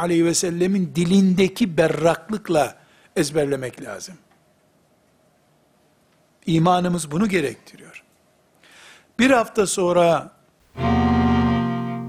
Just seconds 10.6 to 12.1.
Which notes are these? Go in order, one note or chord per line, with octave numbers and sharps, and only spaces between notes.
E2 C3 F3 A#3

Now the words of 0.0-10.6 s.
aleyhi ve sellemin dilindeki berraklıkla ezberlemek lazım. İmanımız bunu gerektiriyor. Bir hafta sonra,